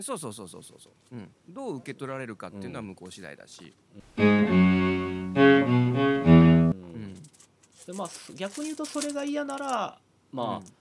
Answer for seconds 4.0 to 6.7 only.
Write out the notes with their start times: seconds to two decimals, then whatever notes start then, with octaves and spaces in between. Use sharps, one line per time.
4.18 G#2 G#3
4.47 F#2 F#3
5.35 C#3
5.65 B2
5.95 C#3
6.25 E2 E3